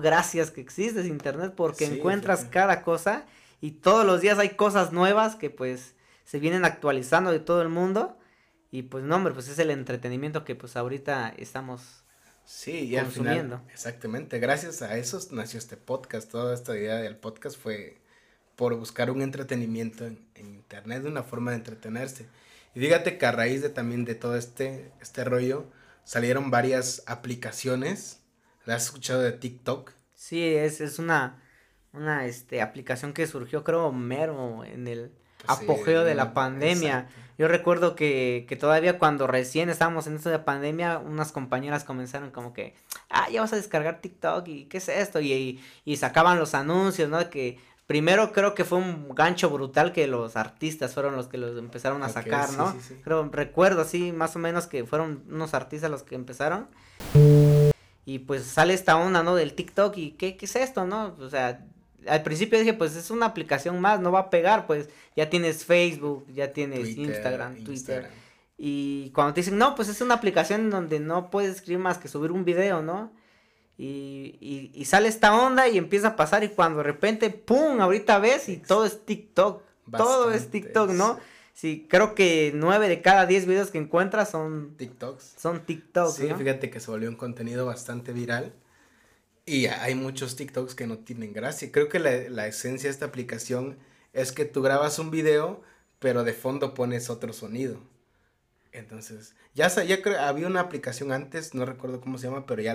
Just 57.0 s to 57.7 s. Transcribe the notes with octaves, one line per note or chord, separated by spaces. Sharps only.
D3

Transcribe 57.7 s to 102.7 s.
Y pues sale esta onda, ¿no? Del TikTok y ¿qué, qué es esto, no? O sea, al principio dije, pues es una aplicación más, no va a pegar, pues ya tienes Facebook, ya tienes Instagram, Twitter. Y cuando te dicen, no, pues es una aplicación donde no puedes escribir más que subir un video, ¿no? Y, y, y, sale esta onda y empieza a pasar y cuando de repente, ¡pum! Ahorita ves y todo es TikTok. todo es TikTok, ¿no? Sí, creo que nueve de cada diez videos que encuentras son TikToks. Son TikToks. Sí, fíjate que se volvió un contenido bastante viral. Y hay muchos TikToks que no tienen gracia. Creo que la, esencia de esta aplicación es que tú grabas un video, pero de fondo pones otro sonido. Entonces, ya, ya creo, había una aplicación antes, no recuerdo cómo se llama, pero ya